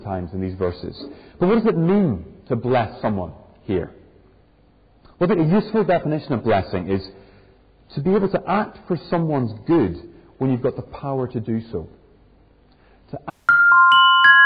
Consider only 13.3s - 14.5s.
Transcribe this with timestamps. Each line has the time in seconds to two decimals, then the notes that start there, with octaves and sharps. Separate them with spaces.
13.49 F6
13.72 C6
13.92 F#7
14.24 G#6